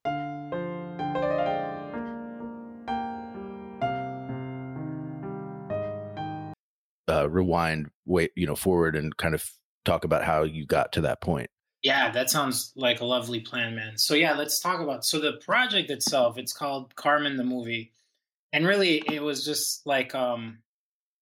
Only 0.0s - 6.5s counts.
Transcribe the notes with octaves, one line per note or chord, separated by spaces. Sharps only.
D3 F5
F3 C5
D3 G5
C5
D5
D#5
F5
G#3 G5
A#3
A#3
A#3 G5
G3
C3 F5
C3
D#3
G3
G#2 D#5
D#3 G5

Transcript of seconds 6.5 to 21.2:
uh, rewind way you know forward and kind of talk about how you got to that point. Yeah, that sounds like a lovely plan, man. So yeah, let's talk about so the project itself. It's called Carmen the movie, and really it was just like um,